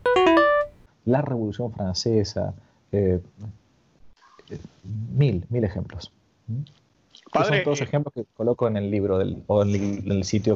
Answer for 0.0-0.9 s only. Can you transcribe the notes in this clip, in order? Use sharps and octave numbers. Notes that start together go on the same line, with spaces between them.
B4
F#4
E4
D5